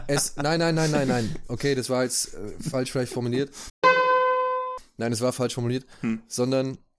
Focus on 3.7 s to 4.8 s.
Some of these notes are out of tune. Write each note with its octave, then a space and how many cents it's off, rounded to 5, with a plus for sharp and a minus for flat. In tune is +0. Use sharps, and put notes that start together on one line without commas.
C5 -45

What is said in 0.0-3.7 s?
Es, nein, nein, nein, nein, nein. Okay, das war jetzt äh, falsch vielleicht formuliert.